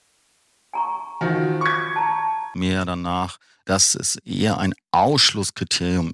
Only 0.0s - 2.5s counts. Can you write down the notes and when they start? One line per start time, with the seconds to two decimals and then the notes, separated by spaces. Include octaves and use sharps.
0.73 G#5 A#5 C#6
1.21 D#3 F3 F#4 G#5
1.61 C#6 G#6
1.96 A5 A#5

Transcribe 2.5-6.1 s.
mehr danach, dass es eher ein Ausschlusskriterium